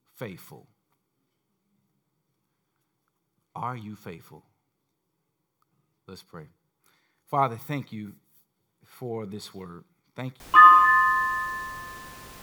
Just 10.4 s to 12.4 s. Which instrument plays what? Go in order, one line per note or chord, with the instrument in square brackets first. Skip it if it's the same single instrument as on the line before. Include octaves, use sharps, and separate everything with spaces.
[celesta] C6 D#6 A6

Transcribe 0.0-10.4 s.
faithful? Are you faithful? Let's pray. Father, thank you for this word. Thank